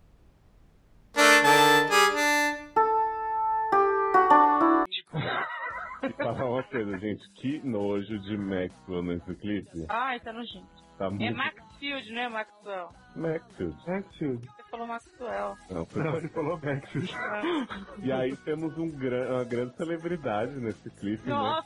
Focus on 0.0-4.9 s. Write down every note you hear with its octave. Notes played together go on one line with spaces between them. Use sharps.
A3 D4 A#4
D3 D#3 A5
G3 G#4
D4
A4
G4
F#4
D4
E4